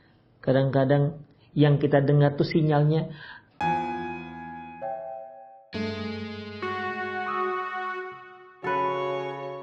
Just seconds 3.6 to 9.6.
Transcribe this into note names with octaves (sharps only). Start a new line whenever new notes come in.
E2 F3 G#5
C#5 E5 G5
G2 G#3 A3
F#4
C#6 D#6 E6
C#3 F#4 A4 B4 C#5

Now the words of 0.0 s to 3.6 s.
Kadang-kadang yang kita dengar tuh sinyalnya